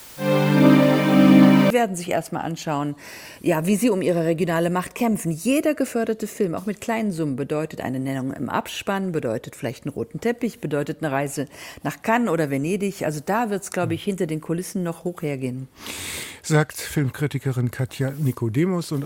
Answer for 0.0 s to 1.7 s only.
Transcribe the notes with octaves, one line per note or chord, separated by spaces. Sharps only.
D3 G3 D4 C5
D3 G3 C4 D#4 D5